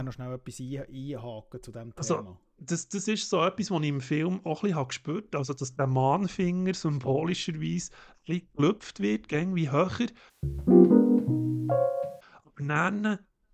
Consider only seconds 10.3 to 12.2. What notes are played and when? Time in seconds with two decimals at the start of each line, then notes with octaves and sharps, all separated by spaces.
10.43 C#2
10.67 F#3 B3 C4 D#4 F4 G4
10.90 G#3 B3 D4 A#4
11.27 B2 D#4
11.70 C5 C#5 F5